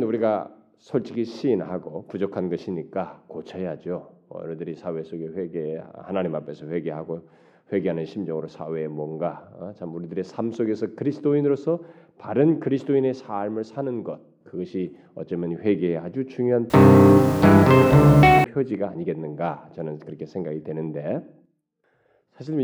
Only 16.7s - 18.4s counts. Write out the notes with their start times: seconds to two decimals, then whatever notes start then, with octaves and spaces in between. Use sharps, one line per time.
16.74 G2 C3 D#3
17.42 G2 E3 G#3
17.66 C3 C5
17.91 C#2 D3
18.23 F#4